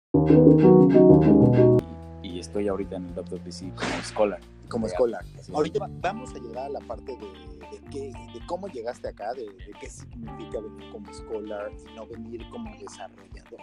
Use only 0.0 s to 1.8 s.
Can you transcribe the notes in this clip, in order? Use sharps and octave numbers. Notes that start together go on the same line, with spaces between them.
D#2
D#3 B3
D#3
F#3 B3 F#4
C#3
F#3 D#4 F#4
D#2
D#3 G#3 C#4
B2
B3 D#4 F#4